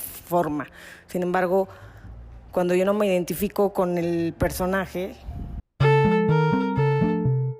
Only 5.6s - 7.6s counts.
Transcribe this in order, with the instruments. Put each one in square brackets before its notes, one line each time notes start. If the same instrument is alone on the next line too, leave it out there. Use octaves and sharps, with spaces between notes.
[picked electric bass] C#3 [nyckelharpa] A4
[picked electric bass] F3 G#3
[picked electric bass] D#3 [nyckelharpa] A#4
[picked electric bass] G3 C4
[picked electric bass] C#3 [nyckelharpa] A4
[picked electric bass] F3 A3 D4
C3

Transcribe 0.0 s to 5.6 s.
forma. Sin embargo, cuando yo no me identifico con el personaje,